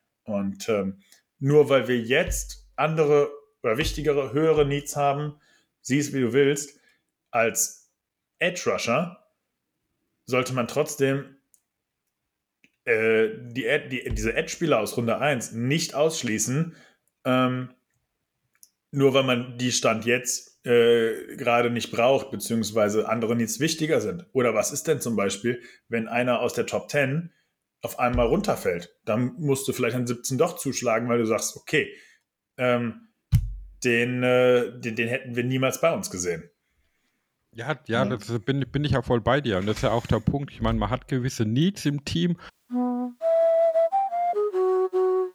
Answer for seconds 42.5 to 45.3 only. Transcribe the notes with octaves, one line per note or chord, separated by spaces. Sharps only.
B3
E5
E5
G5
F5
G#4
F#4
F#4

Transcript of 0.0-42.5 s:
Und ähm, nur weil wir jetzt andere oder wichtigere, höhere Needs haben, siehst wie du willst, als Edge Rusher, sollte man trotzdem äh, die, die, diese Edge-Spieler aus Runde 1 nicht ausschließen, ähm, nur weil man die Stand jetzt äh, gerade nicht braucht, beziehungsweise andere Needs wichtiger sind. Oder was ist denn zum Beispiel, wenn einer aus der Top 10 auf einmal runterfällt? Dann musst du vielleicht an 17 doch zuschlagen, weil du sagst, okay, ähm, den, äh, den, den hätten wir niemals bei uns gesehen. Ja, ja, das bin, bin ich ja voll bei dir. Und das ist ja auch der Punkt. Ich meine, man hat gewisse Needs im Team,